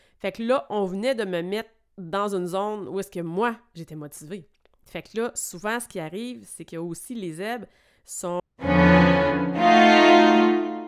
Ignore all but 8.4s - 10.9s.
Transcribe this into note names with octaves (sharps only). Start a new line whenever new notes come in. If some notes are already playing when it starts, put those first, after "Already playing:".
E2 D3 F3 B3 C#4
A3 D#4 F4 F#4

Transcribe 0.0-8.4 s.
Fait que là, on venait de me mettre dans une zone où est-ce que moi, j'étais motivée. Fait que là, souvent, ce qui arrive, c'est que aussi les zèbres